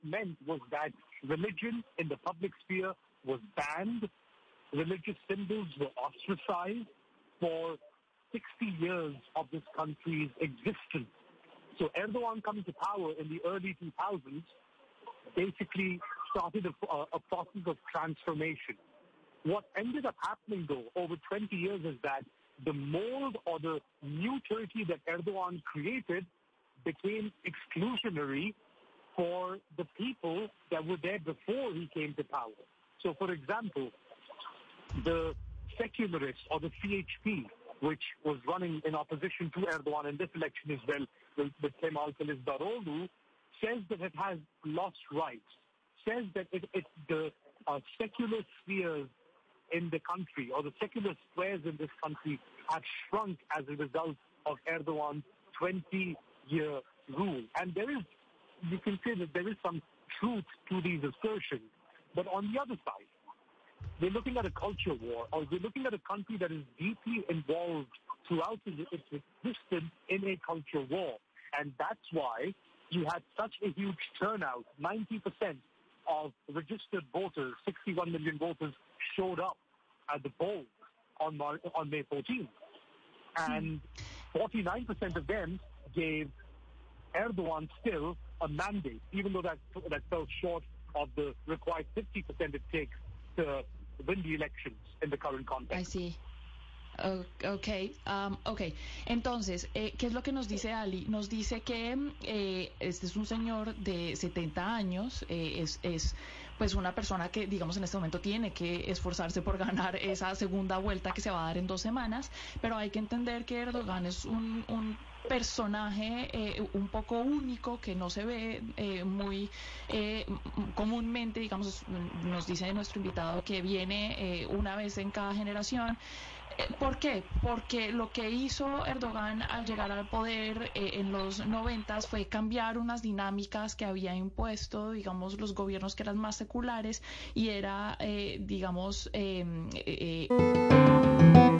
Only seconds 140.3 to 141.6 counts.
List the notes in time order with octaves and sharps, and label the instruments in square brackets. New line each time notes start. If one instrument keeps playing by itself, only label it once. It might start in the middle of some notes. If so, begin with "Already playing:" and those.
Already playing: [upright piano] B3
[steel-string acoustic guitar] A4
A4
[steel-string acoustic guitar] D3 [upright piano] C4
[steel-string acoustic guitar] D2
D2
E3
B3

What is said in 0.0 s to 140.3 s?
meant was that religion in the public sphere was banned, religious symbols were ostracized for 60 years of this country's existence. So Erdogan coming to power in the early 2000s basically started a, a process of transformation. What ended up happening, though, over 20 years is that the mold or the new Turkey that Erdogan created became exclusionary for the people that were there before he came to power. So, for example, the secularists or the CHP, which was running in opposition to Erdogan in this election as well, with, with Kemal Kılıçdaroğlu, says that it has lost rights, says that it, it the uh, secular spheres in the country or the secular squares in this country have shrunk as a result of Erdogan's 20-year rule. And there is, you can say that there is some truth to these assertions. But on the other side, we're looking at a culture war, or we're looking at a country that is deeply involved throughout its existence in a culture war. And that's why you had such a huge turnout. 90% of registered voters, 61 million voters, showed up at the polls on, Mar- on May 14th. And 49% of them gave Erdogan still a mandate, even though that, that fell short of the required 50% it takes to win the elections in the current context. I see. Ok, um, ok. Entonces, eh, ¿qué es lo que nos dice Ali? Nos dice que eh, este es un señor de 70 años, eh, es, es pues una persona que, digamos, en este momento tiene que esforzarse por ganar esa segunda vuelta que se va a dar en dos semanas, pero hay que entender que Erdogan es un, un personaje eh, un poco único que no se ve eh, muy eh, comúnmente, digamos, nos dice nuestro invitado que viene una vez en cada generación. ¿Por qué? Porque lo que hizo Erdogan al llegar al poder eh, en los noventas fue cambiar unas dinámicas que había impuesto, digamos, los gobiernos que eran más seculares y era, eh, digamos, eh,